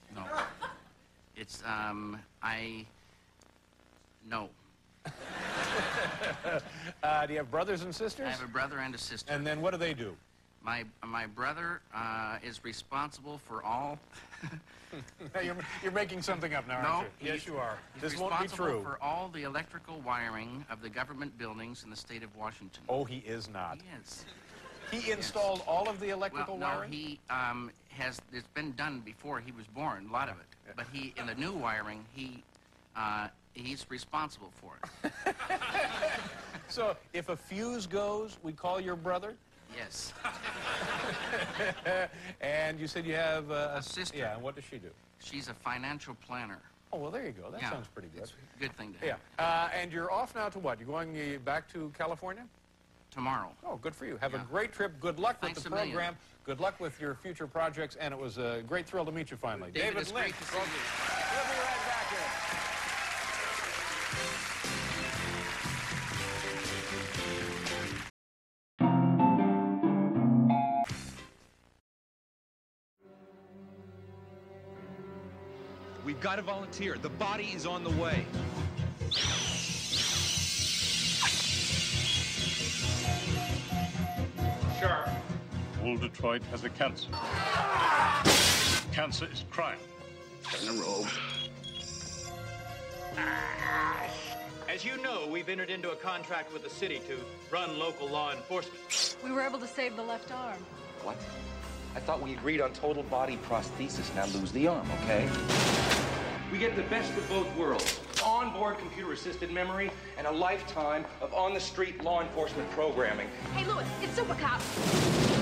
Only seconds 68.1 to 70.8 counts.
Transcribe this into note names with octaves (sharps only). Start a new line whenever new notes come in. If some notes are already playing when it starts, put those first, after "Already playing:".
C3 F3 C4 E4 F5 A#5
F2 A#2 G3 C4 A5
G3 D4 G4 F5
D3 G3 E4
A2 C3 G#3 A#3
F5 G#5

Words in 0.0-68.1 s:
No. It's, um, I. No. uh, do you have brothers and sisters? I have a brother and a sister. And then what do they do? My my brother uh, is responsible for all. you're, you're making something up now, no, aren't you? Yes, you are. This won't be responsible true. for all the electrical wiring of the government buildings in the state of Washington. Oh, he is not. He is. He installed all of the electrical well, no, wiring? he um, has. It's been done before he was born. A lot of it, but he in the new wiring, he uh, he's responsible for it. So if a fuse goes, we call your brother? Yes. and you said you have uh, A sister. Yeah, and what does she do? She's a financial planner. Oh, well, there you go. That Yeah. sounds pretty good. Good thing to have. Yeah. Uh, and you're off now to what? You're going uh, back to California? Tomorrow. Oh, good for you. Have Yeah. a great trip. Good luck Thanks with the million. program. Good luck with your future projects. And it was a great thrill to meet you finally. David, David it's Lynch. great to see We'll be right back here.